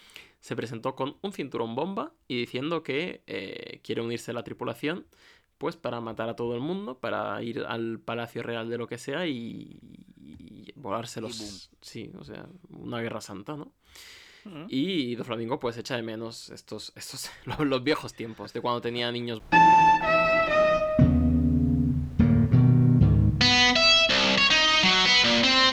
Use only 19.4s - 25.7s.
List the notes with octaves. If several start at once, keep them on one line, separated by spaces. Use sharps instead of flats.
A5
E5
D#5
D#2 C#3 B3
D1 F2 A2 A#3
G2 B2 D#3
C#2 G#2 D#3
B3
E5
C2
C#5
D#4
F#3
B3
A#2
C4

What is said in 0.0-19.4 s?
Se presentó con un cinturón bomba y diciendo que eh, quiere unirse a la tripulación pues para matar a todo el mundo, para ir al Palacio Real de lo que sea y, y volárselos. sí, o sea, una guerra santa, ¿no? Y Doflamingo pues echa de menos estos, estos los, viejos tiempos de cuando tenía niños